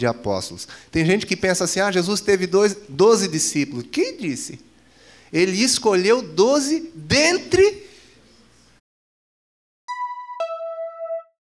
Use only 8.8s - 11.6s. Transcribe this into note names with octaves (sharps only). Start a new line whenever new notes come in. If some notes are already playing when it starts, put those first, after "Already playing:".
B5
E5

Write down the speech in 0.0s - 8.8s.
de apóstolos. Tem gente que pensa assim: ah, Jesus teve doze discípulos. Quem disse? Ele escolheu doze dentre.